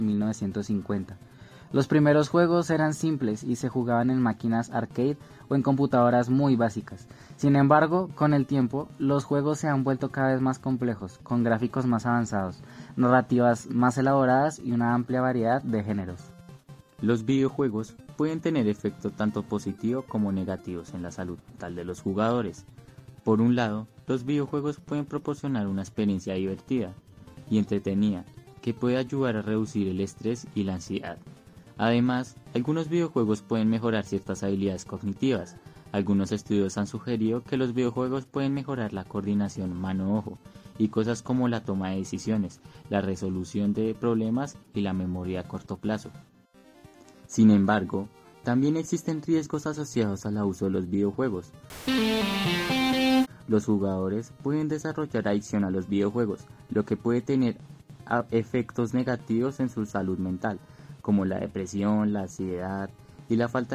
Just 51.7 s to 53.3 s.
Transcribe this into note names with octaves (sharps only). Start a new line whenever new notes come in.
C4
A3
G3
F3
C4
C4